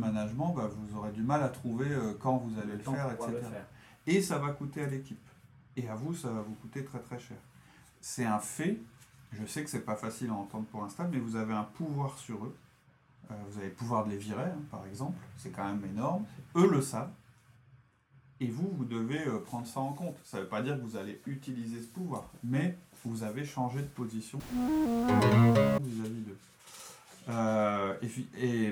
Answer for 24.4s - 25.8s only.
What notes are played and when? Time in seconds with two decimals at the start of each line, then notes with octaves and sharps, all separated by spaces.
24.50 B3
24.68 D#4
24.86 A#3
25.03 B3
25.08 G#2
25.20 B2 G#3
25.32 A#2
25.38 A#3
25.55 C#3 G#3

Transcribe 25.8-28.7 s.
vis-à-vis d'eux. Euh, et,